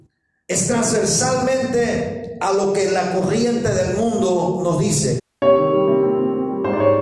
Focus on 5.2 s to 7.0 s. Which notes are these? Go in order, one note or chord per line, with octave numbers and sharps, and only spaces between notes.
C3 C#5
D#3
G3
C3
C4
C4
C4
G3
G#2 C5
D5
C#5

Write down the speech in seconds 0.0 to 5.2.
Es transversalmente a lo que la corriente del mundo nos dice.